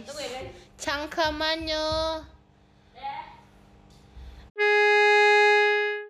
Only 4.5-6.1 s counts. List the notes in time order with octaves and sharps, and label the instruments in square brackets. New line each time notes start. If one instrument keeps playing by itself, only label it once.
[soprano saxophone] G#4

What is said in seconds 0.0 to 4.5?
Tunggu ya, guys. Cangkamannya. Eh,